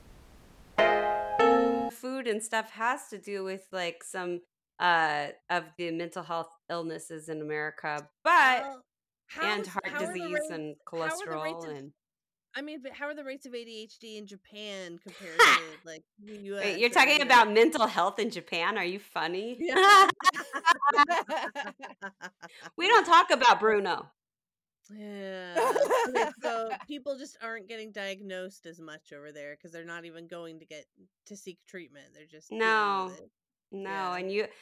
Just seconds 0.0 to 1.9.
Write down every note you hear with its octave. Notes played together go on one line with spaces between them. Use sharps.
G#3 F4 A#4 C5 D#5 E5 G#5
A#3 C4 A4 A#4 F5 G#5